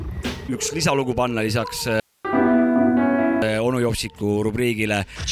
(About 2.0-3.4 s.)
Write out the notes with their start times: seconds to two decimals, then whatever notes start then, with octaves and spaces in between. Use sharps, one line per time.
2.25 G4
2.33 B3 E4
2.54 E4
2.75 B3 E4
2.97 C#4
3.18 E4